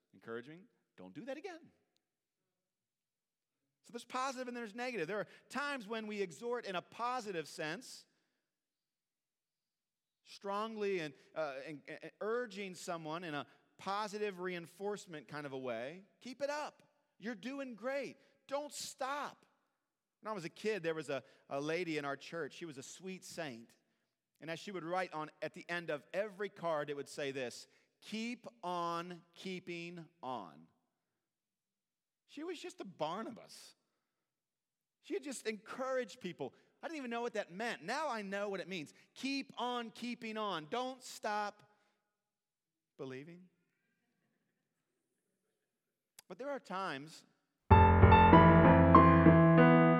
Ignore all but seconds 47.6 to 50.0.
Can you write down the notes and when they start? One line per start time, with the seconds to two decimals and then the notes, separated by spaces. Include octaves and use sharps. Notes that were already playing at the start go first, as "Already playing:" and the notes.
47.71 F1 A5
48.02 F1
48.12 A5
48.33 E3 B5
48.64 F2
48.95 E3 C6
49.26 E3
49.58 B3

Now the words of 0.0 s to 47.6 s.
encouraging, don't do that again. So there's positive and there's negative. There are times when we exhort in a positive sense, strongly and, uh, and, and urging someone in a positive reinforcement kind of a way. Keep it up. You're doing great. Don't stop. When I was a kid, there was a, a lady in our church. She was a sweet saint. And as she would write on at the end of every card, it would say this keep on keeping on. She was just a Barnabas. She had just encouraged people. I didn't even know what that meant. Now I know what it means. Keep on keeping on. Don't stop believing. But there are times